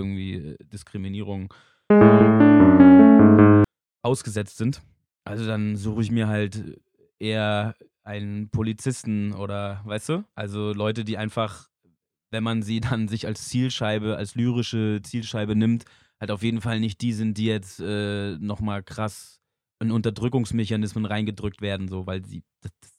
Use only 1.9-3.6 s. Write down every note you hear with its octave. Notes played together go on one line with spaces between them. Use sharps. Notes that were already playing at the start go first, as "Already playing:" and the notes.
Already playing: G#3
A2
A2
D4
F#2
C#4
A3
G#2
G#2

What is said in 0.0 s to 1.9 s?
irgendwie äh, Diskriminierung